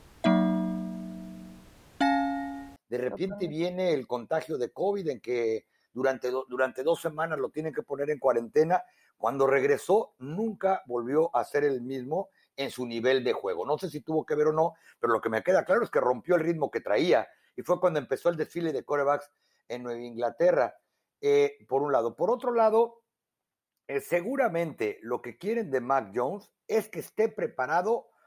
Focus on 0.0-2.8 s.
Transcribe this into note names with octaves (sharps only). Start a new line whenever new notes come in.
F#3 A#3 D#4 E5
C#4 F5 G#5 A#6